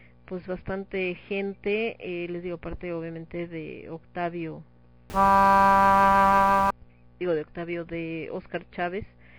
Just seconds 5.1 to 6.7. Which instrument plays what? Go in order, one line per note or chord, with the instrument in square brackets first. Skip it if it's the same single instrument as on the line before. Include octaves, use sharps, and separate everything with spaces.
[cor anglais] G3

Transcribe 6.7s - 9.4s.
digo de Octavio de Oscar Chávez,